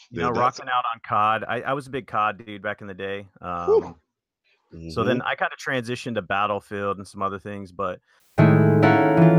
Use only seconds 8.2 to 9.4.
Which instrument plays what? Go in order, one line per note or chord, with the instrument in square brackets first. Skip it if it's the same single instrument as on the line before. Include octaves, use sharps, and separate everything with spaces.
[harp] A2 D#3 G#3 A3 E4
C#4 E4 A4 F5 F#5 A#5
E3 F4